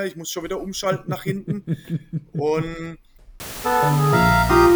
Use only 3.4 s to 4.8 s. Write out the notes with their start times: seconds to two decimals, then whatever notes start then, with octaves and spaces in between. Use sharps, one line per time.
3.65 B3 A4
3.82 D3
3.99 G#4
4.13 A#1 E5 F5 A#5
4.49 F4 G4 A#5 D#6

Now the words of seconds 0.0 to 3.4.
Ich muss schon wieder umschalten nach hinten. Und